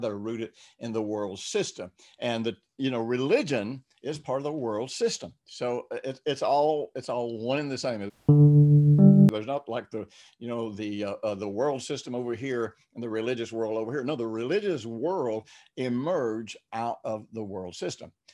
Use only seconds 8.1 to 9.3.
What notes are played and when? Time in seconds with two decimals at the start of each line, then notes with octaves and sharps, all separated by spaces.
8.29 D3
8.99 G3